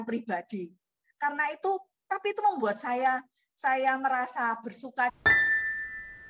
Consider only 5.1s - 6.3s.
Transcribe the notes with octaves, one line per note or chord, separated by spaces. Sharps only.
A6 B6